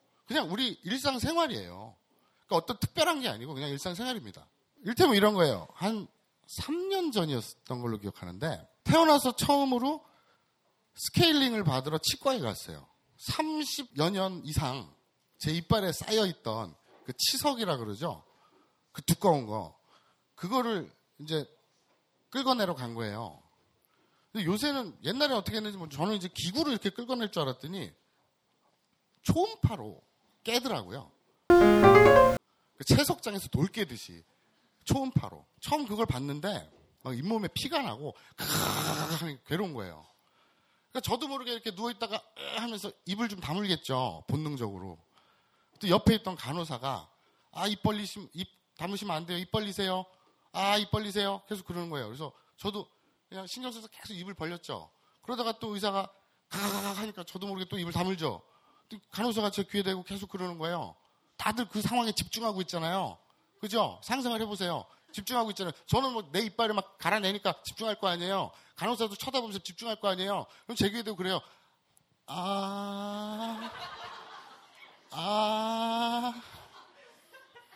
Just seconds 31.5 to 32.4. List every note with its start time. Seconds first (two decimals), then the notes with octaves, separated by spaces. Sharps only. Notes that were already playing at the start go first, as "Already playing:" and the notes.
Already playing: F4
31.61 G#3
31.83 A#2 G4
31.95 G#4
32.05 A#2 C#5
32.16 C5